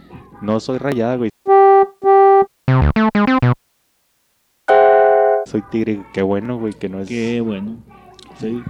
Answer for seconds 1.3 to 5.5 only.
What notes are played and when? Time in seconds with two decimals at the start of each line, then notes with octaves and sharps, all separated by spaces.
1.48 G4
2.04 G4
2.68 C3
2.82 D2
2.96 A3
3.15 G#3
3.27 C4
3.42 B2
4.68 G#4 C5 E5 F#5 G5 F#6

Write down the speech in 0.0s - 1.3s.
No soy rayada, güey.